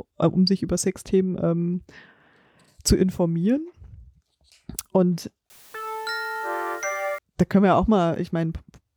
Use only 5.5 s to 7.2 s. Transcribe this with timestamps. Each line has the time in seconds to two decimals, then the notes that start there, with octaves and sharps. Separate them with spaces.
5.74 A4
6.07 F6 A#6
6.44 F4 G4 D5
6.83 G4 D5 C7